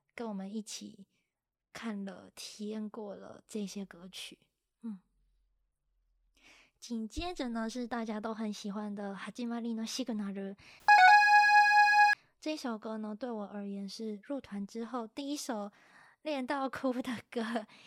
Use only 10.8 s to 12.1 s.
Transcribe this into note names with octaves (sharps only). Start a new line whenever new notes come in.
G#5
F#5
G#5